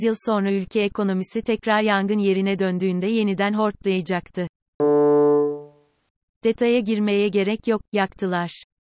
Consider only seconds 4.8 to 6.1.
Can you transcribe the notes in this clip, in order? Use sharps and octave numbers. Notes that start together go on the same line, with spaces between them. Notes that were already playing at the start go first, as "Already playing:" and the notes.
Already playing: D3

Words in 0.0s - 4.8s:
yıl sonra ülke ekonomisi tekrar yangın yerine döndüğünde yeniden hortlayacaktı.